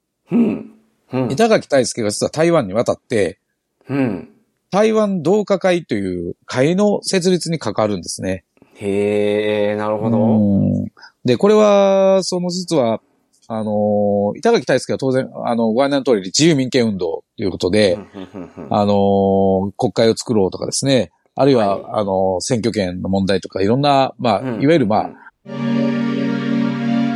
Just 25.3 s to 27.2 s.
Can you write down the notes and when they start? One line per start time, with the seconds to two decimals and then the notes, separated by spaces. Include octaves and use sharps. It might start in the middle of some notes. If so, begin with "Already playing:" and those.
25.44 C#3 G3 A#3 C#4 A#4 D5
26.72 D5 F5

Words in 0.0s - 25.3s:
うん。うん、板垣大輔が実は台湾に渡って、うん。台湾同化会という会の設立に関わるんですね。へえ、なるほど。で、これは、その実は、あの、板垣大輔は当然、あの、ご案内の通り自由民権運動ということで、あの、国会を作ろうとかですね、あるいは、はい、あの、選挙権の問題とか、いろんな、まあ、いわゆるまあ、